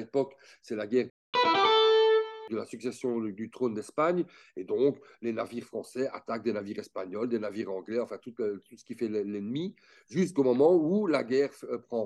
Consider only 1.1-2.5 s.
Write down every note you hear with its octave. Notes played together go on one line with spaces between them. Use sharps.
B4
E4
G4
A4